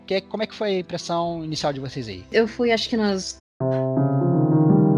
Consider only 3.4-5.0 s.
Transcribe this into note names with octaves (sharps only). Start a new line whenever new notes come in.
C3
C#3
F3
D#3
D#3
G3